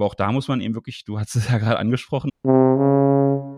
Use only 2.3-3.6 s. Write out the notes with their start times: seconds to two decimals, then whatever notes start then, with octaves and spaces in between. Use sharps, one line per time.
2.45 C3
2.77 C#3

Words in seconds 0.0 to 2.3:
auch da muss man eben wirklich, du hast es ja gerade angesprochen,